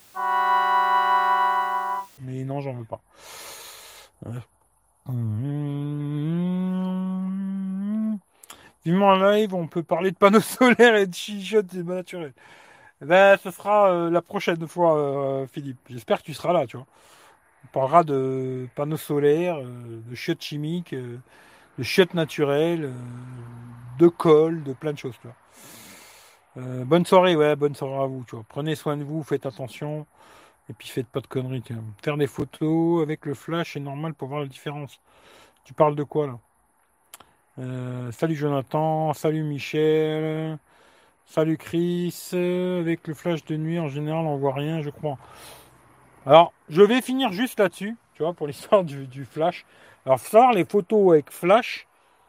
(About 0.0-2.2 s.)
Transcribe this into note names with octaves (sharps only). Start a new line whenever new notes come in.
G3 F#4 B5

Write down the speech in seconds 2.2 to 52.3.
Mais non, j'en veux pas. Ouais. Mmh. Vivement en live, on peut parler de panneaux solaires et de chichotes naturels. Eh Ben, ce sera euh, la prochaine fois, euh, Philippe. J'espère que tu seras là, tu vois. On parlera de panneaux solaires, euh, de chiottes chimiques, euh, de chiottes naturelles, euh, de colle, de plein de choses, bonne soirée, ouais, bonne soirée à vous. Prenez soin de vous, faites attention. Et puis faites pas de conneries. Faire des photos avec le flash, c'est normal pour voir la différence. Tu parles de quoi là? Salut Jonathan, salut Michel, salut Chris. Avec le flash de nuit, en général, on voit rien, je crois. Alors, je vais finir juste là-dessus, tu vois, pour l'histoire du, flash. Alors, faut savoir les photos avec flash.